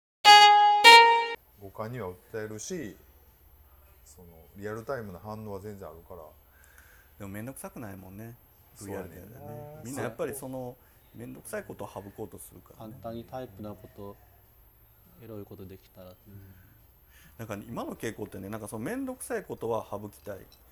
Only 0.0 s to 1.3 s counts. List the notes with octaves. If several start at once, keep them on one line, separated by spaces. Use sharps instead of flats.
G#4
A#4